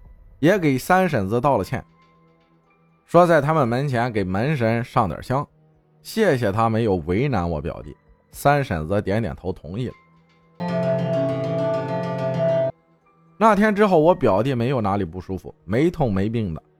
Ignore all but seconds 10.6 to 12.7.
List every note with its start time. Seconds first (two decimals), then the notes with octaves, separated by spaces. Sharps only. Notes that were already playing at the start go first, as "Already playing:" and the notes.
Already playing: A2 F3 C4
10.68 C3
10.83 C3
10.99 E3
11.13 C#4
11.29 A2
11.44 E3
11.58 D4
11.74 C3
11.88 F3
12.03 C3
12.18 C3
12.34 E3
12.48 D#4